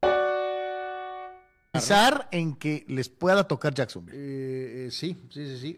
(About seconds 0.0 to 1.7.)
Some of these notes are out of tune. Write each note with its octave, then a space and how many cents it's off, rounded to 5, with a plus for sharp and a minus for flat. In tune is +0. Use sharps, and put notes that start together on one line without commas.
F#4 +0 D5 +0 F#5 +0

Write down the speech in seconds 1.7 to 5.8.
pensar en que les pueda tocar Jacksonville. Eh, eh, sí, sí, sí, sí.